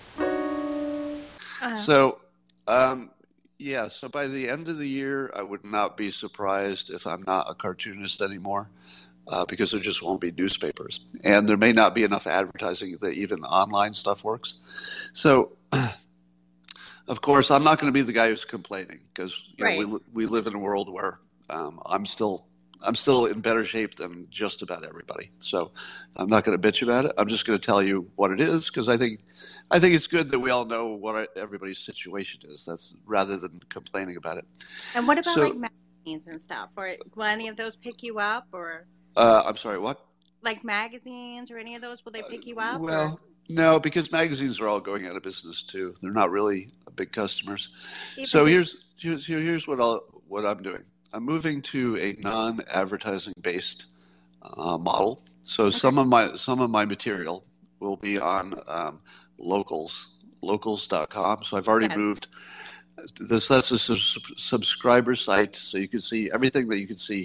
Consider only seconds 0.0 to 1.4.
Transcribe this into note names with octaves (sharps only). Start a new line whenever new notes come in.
D4 D#4 F#4 C#5